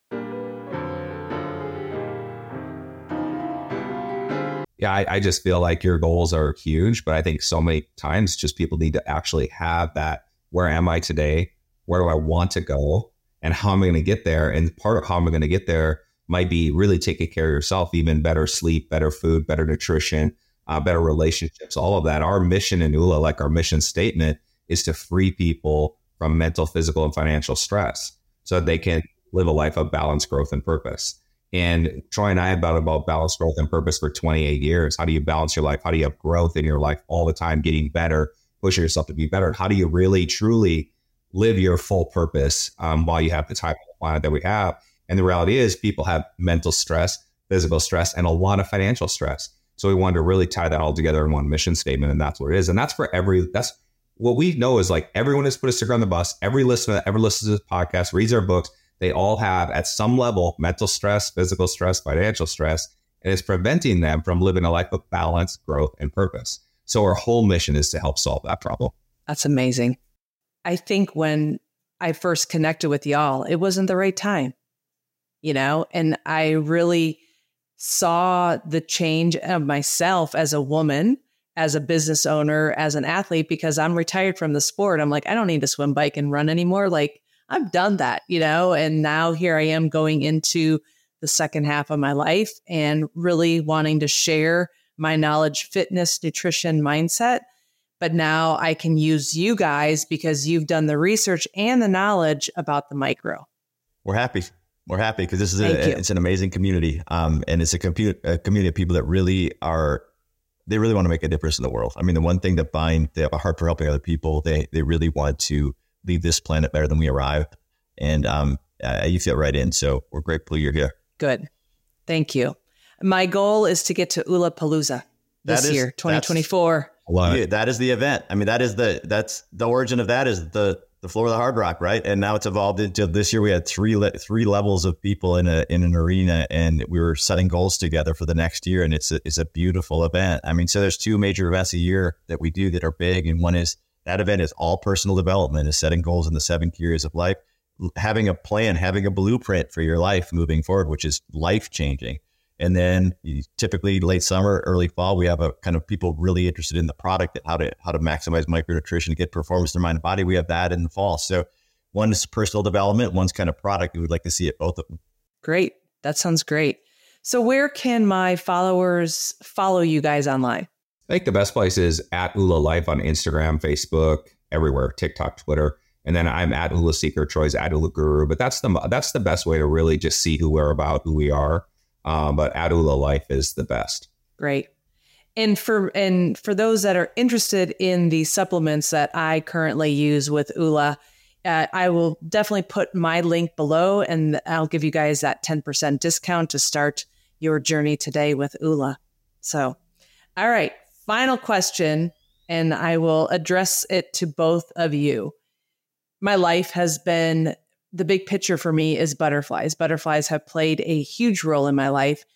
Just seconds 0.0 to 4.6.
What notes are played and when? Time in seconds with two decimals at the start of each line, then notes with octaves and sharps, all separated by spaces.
0.11 A#2 G3 A#3 D4 A#4
0.31 B4
0.67 C#5
0.70 F2 D3 F#3 C5
1.10 A4
1.30 F#2 D3 F3 A#4
1.45 A4
1.60 G#4
1.76 G4
1.91 A#2 G3 A#3 D#4
2.49 F2 C3 D#3
3.09 E2 C#3 F3 D#4
3.33 F4
3.40 E4
3.70 C#2 B2 G3 E4
3.89 F4
4.09 G4
4.29 D3 G3 C4 F4 G#4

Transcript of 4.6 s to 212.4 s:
Yeah, I, I just feel like your goals are huge, but I think so many times just people need to actually have that where am I today? Where do I want to go? And how am I going to get there? And part of how am I going to get there might be really taking care of yourself, even better sleep, better food, better nutrition, uh, better relationships, all of that. Our mission in OOLA, like our mission statement, is to free people from mental, physical, and financial stress so they can live a life of balance, growth, and purpose. And Troy and I have been about balance, growth, and purpose for 28 years. How do you balance your life? How do you have growth in your life all the time, getting better, pushing yourself to be better? How do you really, truly live your full purpose um, while you have the time the planet that we have? And the reality is, people have mental stress, physical stress, and a lot of financial stress. So we wanted to really tie that all together in one mission statement, and that's what it is. And that's for every. That's what we know is like everyone has put a sticker on the bus. Every listener that ever listens to this podcast, reads our books, they all have at some level mental stress, physical stress, financial stress, and it's preventing them from living a life of balance, growth, and purpose. So our whole mission is to help solve that problem. That's amazing. I think when I first connected with y'all, it wasn't the right time, you know, and I really saw the change of myself as a woman, as a business owner, as an athlete, because I'm retired from the sport. I'm like, I don't need to swim, bike, and run anymore. Like, I've done that, you know, and now here I am going into the second half of my life and really wanting to share my knowledge, fitness, nutrition, mindset. But now I can use you guys because you've done the research and the knowledge about the micro. We're happy. We're happy because this is a, it's an amazing community, um, and it's a, compu- a community of people that really are they really want to make a difference in the world. I mean, the one thing that bind they have a heart for helping other people. They they really want to leave this planet better than we arrived, and um, uh, you fit right in. So we're grateful you're here. Good, thank you. My goal is to get to OOLApalooza this is, year, 2024. Yeah, that is the event. I mean, that is the that's the origin of that is the the floor of the Hard Rock, right? And now it's evolved into this year. We had three le- three levels of people in a in an arena, and we were setting goals together for the next year. And it's a, it's a beautiful event. I mean, so there's two major events a year that we do that are big, and one is that event is all personal development, is setting goals in the seven key areas of life, having a plan, having a blueprint for your life moving forward, which is life changing. And then typically late summer, early fall, we have a kind of people really interested in the product, and how to how to maximize micronutrition to get performance in their mind and body. We have that in the fall. So one is personal development, one's kind of product. We would like to see it both of them. Great. That sounds great. So where can my followers follow you guys online? I think the best place is at OOLA Life on Instagram, Facebook, everywhere, TikTok, Twitter. And then I'm at OOLA Seeker, Troy's at OOLA Guru. But that's the that's the best way to really just see who we're about, who we are. Um, but Adula Life is the best. Great. And for and for those that are interested in the supplements that I currently use with OOLA, uh, I will definitely put my link below, and I'll give you guys that ten percent discount to start your journey today with OOLA. So, all right, final question, and I will address it to both of you. My life has been the big picture for me is butterflies. Butterflies have played a huge role in my life.